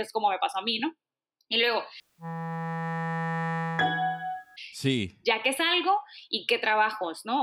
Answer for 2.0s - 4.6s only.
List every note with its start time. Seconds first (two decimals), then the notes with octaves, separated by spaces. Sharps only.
2.21 E3
3.79 F#5 G#6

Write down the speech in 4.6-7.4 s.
sí. ya que salgo y qué trabajos, ¿no?